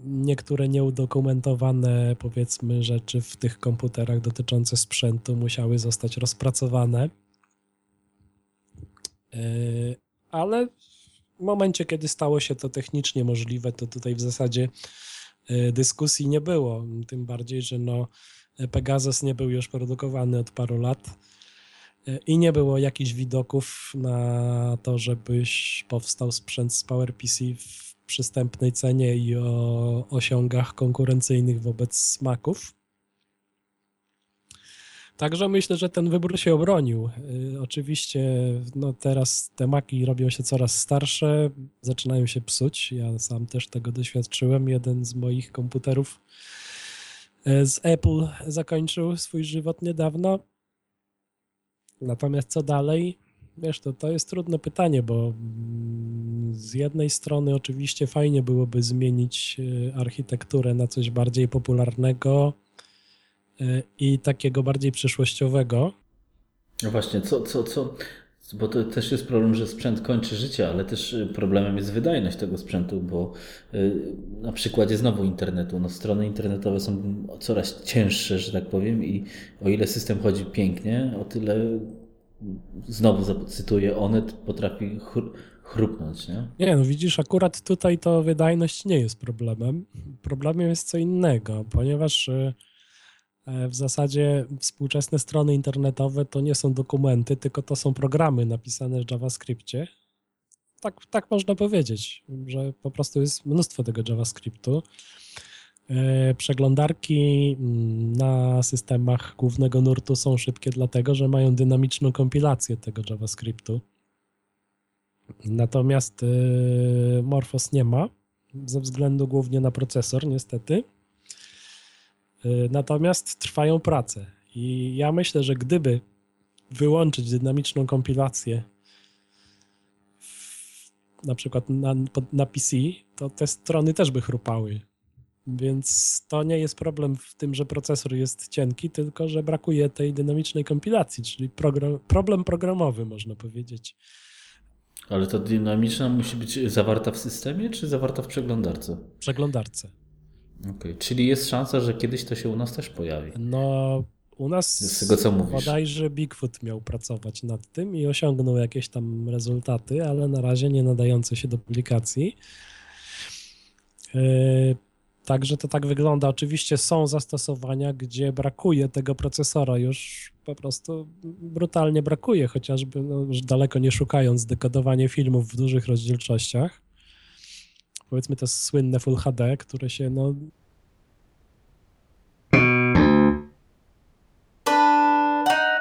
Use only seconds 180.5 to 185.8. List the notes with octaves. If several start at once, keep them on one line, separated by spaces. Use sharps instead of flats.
B2
D2
D4 B4
D#4 F#5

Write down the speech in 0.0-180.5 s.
Niektóre nieudokumentowane, powiedzmy, rzeczy w tych komputerach dotyczące sprzętu musiały zostać rozpracowane. E, ale w momencie, kiedy stało się to technicznie możliwe, to tutaj w zasadzie e, dyskusji nie było. Tym bardziej, że no, Pegasus nie był już produkowany od paru lat i nie było jakichś widoków na to, żebyś powstał sprzęt z PowerPC w przystępnej cenie i o osiągach konkurencyjnych wobec Maców. Także myślę, że ten wybór się obronił. Y, oczywiście no teraz te maki robią się coraz starsze, zaczynają się psuć. Ja sam też tego doświadczyłem. Jeden z moich komputerów y, z Apple zakończył swój żywot niedawno. Natomiast co dalej? Wiesz, to, to jest trudne pytanie, bo mm, z jednej strony oczywiście fajnie byłoby zmienić y, architekturę na coś bardziej popularnego, i takiego bardziej przyszłościowego. No właśnie, co, co, co, bo to też jest problem, że sprzęt kończy życie, ale też y, problemem jest wydajność tego sprzętu, bo y, na przykładzie znowu internetu, no strony internetowe są coraz cięższe, że tak powiem i o ile system chodzi pięknie, o tyle znowu zacytuję, Onet potrafi chrupnąć, nie? Nie, no widzisz, akurat tutaj to wydajność nie jest problemem. Problemem jest co innego, ponieważ y, w zasadzie współczesne strony internetowe to nie są dokumenty, tylko to są programy napisane w JavaScriptie. Tak, tak można powiedzieć, że po prostu jest mnóstwo tego JavaScriptu. E, przeglądarki mm, na systemach głównego nurtu są szybkie, dlatego że mają dynamiczną kompilację tego JavaScriptu. Natomiast e, Morphos nie ma, ze względu głównie na procesor, niestety. Y, natomiast trwają prace. I ja myślę, że gdyby wyłączyć dynamiczną kompilację na przykład na, na PC, to te strony też by chrupały. Więc to nie jest problem w tym, że procesor jest cienki, tylko że brakuje tej dynamicznej kompilacji, czyli program, problem programowy, można powiedzieć. Ale ta dynamiczna musi być zawarta w systemie, czy zawarta w przeglądarce? W przeglądarce. Okay. Czyli jest szansa, że kiedyś to się u nas też pojawi. No, u nas z tego, co mówisz. bodajże Bigfoot miał pracować nad tym i osiągnął jakieś tam rezultaty, ale na razie nie nadające się do publikacji. Yy, także to tak wygląda. Oczywiście są zastosowania, gdzie brakuje tego procesora, już po prostu brutalnie brakuje, chociażby no, daleko nie szukając dekodowanie filmów w dużych rozdzielczościach powiedzmy to słynne Full HD, które się no,